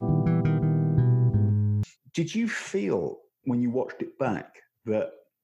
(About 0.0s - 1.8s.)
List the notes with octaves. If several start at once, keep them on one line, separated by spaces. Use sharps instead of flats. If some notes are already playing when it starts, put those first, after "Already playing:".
Already playing: A#2 G3 B3 E4 G4
D#3
E3
D#3
D#3
B2
G#2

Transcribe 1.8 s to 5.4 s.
Did you feel when you watched it back that